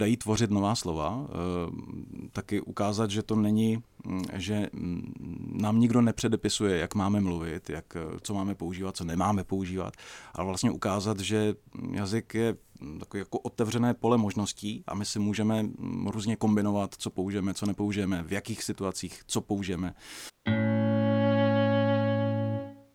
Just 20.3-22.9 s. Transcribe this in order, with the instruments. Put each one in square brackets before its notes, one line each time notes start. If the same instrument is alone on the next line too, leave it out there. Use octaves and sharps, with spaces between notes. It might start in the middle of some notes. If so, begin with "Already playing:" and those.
[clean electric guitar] A2 [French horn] C#4